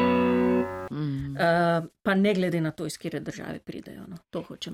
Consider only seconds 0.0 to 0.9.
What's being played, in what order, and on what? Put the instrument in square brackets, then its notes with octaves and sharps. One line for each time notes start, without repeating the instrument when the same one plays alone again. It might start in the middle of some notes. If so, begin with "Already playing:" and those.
Already playing: [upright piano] F#2 [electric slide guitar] F#3 B3 F#4 B4